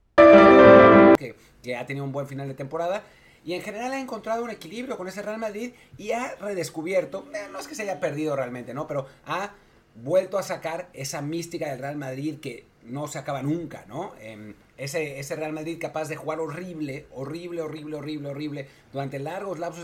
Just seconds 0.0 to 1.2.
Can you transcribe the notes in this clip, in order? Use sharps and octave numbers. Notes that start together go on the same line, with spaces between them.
E4 D5
G3
D5
C4
A2 C5
E4
G3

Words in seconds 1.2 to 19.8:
Que, que, ha tenido un buen final de temporada. Y en general ha encontrado un equilibrio con ese Real Madrid y ha redescubierto, eh, no es que se haya perdido realmente, ¿no? Pero ha vuelto a sacar esa mística del Real Madrid que no se acaba nunca, ¿no? Em, ese, Real Madrid capaz de jugar horrible, horrible, horrible, horrible, horrible durante largos lapsos